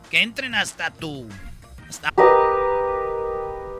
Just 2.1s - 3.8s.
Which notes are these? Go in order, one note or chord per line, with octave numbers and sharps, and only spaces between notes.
G4 A#4 B4 D#5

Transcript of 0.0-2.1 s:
Que entren hasta tu... Hasta